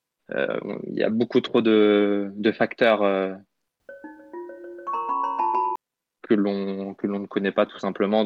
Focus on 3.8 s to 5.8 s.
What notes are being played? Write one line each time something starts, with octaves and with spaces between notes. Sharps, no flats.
C#5
D#4
C#5
F4
C#5
C#5
C#5
C#6
A#4 A#5 C6
C#4 B5 C#6
C#5 A#5 C6
F4 A5 B5
F#4 A5 B5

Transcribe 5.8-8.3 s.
que l'on que l'on ne connaît pas tout simplement.